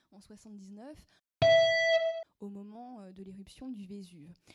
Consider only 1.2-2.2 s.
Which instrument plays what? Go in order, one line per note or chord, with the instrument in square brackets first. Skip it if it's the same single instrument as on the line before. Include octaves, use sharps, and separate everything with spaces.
[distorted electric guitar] E5